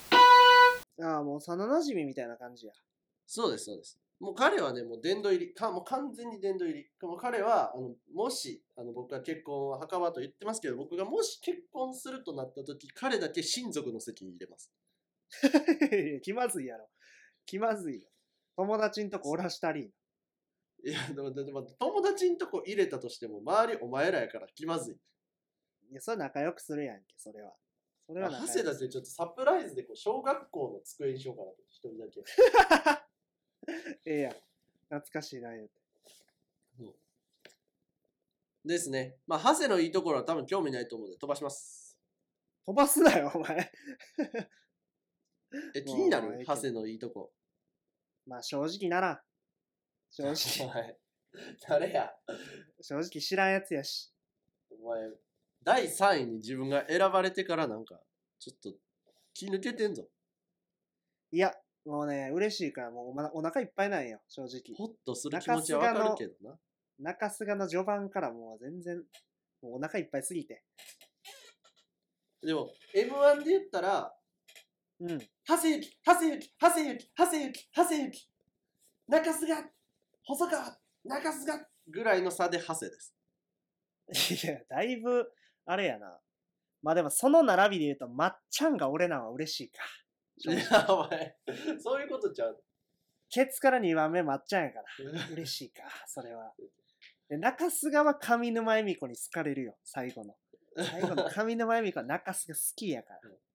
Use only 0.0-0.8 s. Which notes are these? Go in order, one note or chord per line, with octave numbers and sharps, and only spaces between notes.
B4 B5